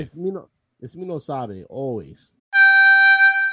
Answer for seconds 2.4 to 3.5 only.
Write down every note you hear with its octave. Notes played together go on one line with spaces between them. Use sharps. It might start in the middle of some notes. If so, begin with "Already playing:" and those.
G5